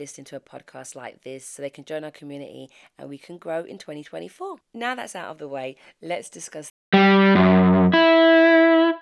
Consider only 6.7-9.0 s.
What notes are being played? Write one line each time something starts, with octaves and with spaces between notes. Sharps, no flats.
G3
F#2
E4